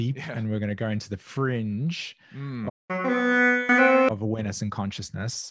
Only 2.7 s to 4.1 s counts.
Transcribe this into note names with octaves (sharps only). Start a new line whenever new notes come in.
F#3
C4
B3
B3
C4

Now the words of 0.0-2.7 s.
deep, yeah. and we're going to go into the fringe mm.